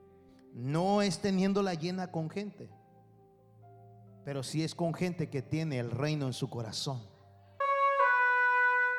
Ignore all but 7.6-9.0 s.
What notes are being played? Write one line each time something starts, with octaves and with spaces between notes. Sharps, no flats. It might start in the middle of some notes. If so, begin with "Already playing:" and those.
Already playing: C#5
B4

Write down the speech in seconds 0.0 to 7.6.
no es teniéndola llena con gente, pero sí es con gente que tiene el reino en su corazón.